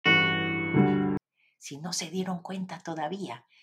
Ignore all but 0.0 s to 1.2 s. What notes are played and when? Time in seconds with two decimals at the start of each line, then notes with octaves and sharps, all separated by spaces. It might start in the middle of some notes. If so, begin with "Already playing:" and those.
0.06 A1 G2 E3 G3 F#4
0.74 D2 D3 G3